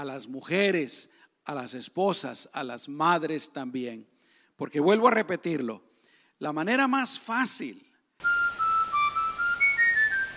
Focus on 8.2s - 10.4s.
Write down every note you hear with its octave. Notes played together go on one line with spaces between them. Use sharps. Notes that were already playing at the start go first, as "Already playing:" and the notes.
F6
E6
D6
E6
F6
C#7
A#6
A6
G6